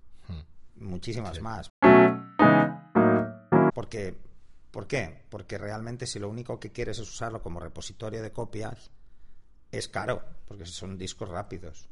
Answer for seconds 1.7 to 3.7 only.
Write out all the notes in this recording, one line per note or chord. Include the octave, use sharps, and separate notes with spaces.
B2 F#3 A3 C#4
C#3 E3 G#3 B3 D#4
A2 F#3 A#3 D#4
D#3 F#3 A#3 C#4 E4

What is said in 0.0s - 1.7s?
Hmm. Muchísimas más.